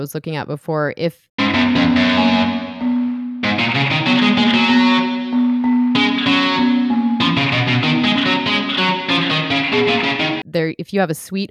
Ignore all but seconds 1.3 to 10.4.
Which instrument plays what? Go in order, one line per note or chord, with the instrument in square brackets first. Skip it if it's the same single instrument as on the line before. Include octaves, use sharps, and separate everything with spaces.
[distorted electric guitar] G#2 [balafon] C#4
[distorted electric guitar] F#2 [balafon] B3
[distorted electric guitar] F2 [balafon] C#4
[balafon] B3
[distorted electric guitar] F#2
[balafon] A#3
B3
[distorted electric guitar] G#2
A#2
C#3
D#3
[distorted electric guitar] F#3 [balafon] B3
[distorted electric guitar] G#3
[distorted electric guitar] G#3 [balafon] A#3
[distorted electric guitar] F#3
[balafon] B3
B3
B3
[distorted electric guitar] G#3 [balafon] C#4
[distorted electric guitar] F#3 [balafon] C#4
[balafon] B3
A#3
[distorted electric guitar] F3 [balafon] C#4
[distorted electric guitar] C#3
B2
B2
[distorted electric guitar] D#3 [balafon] B3
[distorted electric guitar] G#3
[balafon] C#4
[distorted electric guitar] F#3
G#3
F#3
[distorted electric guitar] F3 [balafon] C#4
[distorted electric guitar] D#3
C#3
[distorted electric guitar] B2 [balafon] G#4
[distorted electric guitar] A#2
C#3
D#3